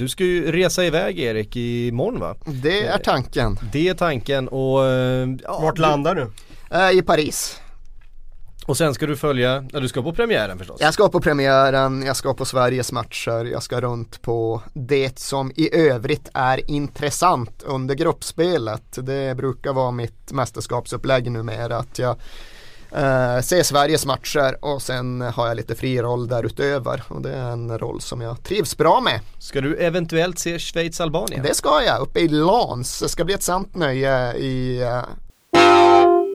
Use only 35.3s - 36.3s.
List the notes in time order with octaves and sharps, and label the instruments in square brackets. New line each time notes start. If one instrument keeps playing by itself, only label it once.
[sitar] G2 [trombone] F4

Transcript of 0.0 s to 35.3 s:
Du ska ju resa iväg Erik imorgon va? Det är tanken. Det är tanken och... Ja, Vart landar du? Eh, I Paris. Och sen ska du följa, ja du ska på premiären förstås? Jag ska på premiären, jag ska på Sveriges matcher, jag ska runt på det som i övrigt är intressant under gruppspelet. Det brukar vara mitt mästerskapsupplägg numera att jag eh, ser Sveriges matcher och sen har jag lite fri roll därutöver och det är en roll som jag trivs bra med. Ska du eventuellt se Schweiz-Albanien? Det ska jag, uppe i Lans. Det ska bli ett sant nöje i eh,